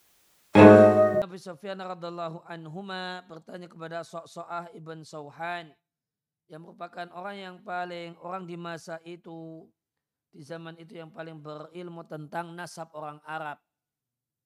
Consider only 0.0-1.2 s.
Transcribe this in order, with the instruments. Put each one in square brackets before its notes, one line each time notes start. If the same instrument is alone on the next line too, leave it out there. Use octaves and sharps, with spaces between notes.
[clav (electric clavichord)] G#2 A3 [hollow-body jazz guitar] F#4 C5 G#5 [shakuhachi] D#5